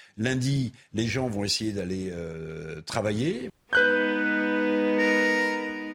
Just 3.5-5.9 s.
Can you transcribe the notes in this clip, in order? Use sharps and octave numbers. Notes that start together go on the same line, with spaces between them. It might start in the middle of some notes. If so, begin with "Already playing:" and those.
G#3 B3 D#4 B4 F#6 G6
A#4